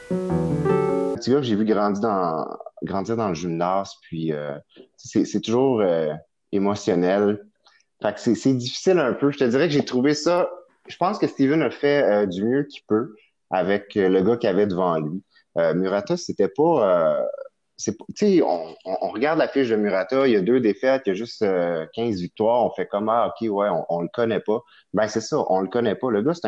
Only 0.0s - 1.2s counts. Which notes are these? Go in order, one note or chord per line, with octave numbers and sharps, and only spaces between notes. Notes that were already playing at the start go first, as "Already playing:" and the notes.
Already playing: B4
F#3
E2
D3
F#3 G4 A4
C#4